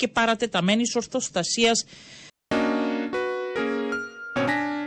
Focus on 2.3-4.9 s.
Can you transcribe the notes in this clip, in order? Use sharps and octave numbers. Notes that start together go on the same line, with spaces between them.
A#3 C#4 D4 F#4 D#5
F#4 B4
A#3 C#4 G#4 A#4
F6
G#1 B2 C4 C#4 C#5
D4 G#5 A#6 B6